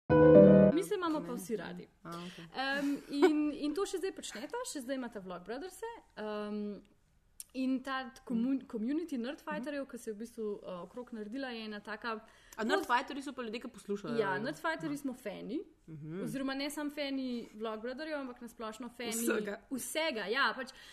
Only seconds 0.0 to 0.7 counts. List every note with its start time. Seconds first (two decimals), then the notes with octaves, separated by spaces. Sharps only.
0.10 D#2 B4
0.22 C5
0.35 G3 D5
0.47 D#5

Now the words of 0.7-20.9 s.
Mi se imamo pa vsi radi. Um, in, in to še zdaj počnete, še zdaj imate Vlog Brothers. Um, in ta komun, community nerdfighterjev, ki se je v bistvu uh, okrog naredila, je ena taka. A Nerdfighteri so pa ljudje, ki poslušajo. Ja, nerdfighterji smo fani. Oziroma, ne samo fani Vlog Brotherjev, ampak nasplošno fani Vsega. vsega. Ja, pač,